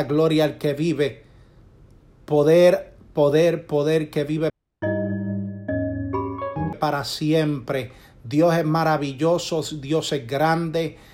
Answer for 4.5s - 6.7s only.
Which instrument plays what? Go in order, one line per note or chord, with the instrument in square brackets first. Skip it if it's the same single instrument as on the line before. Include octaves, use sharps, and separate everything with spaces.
[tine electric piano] G#2 G3 [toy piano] E4 D#5
[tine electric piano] E2 G#2 [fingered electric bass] C#4 [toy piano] D#5
[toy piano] G4 G#4 B5
[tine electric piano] C#5 C#6
[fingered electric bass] E2 G2 D#3 [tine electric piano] G#5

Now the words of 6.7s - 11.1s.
para siempre. Dios es maravilloso, Dios es grande,